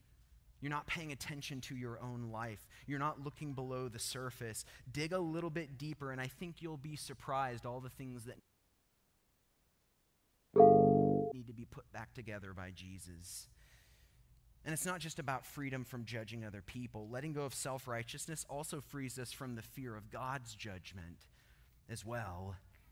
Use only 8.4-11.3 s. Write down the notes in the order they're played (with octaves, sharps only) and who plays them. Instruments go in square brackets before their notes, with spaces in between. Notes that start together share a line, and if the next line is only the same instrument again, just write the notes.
[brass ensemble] G1 [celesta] G#4 A4 F5